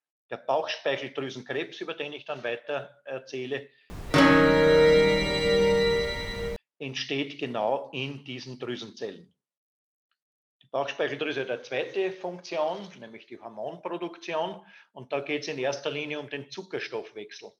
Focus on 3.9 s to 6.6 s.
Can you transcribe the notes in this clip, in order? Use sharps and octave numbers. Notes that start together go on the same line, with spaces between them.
D#3 F#3 G3 C#4 A#4 B6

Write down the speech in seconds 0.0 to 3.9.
Der Bauchspeicheldrüsenkrebs, über den ich dann weiter erzähle,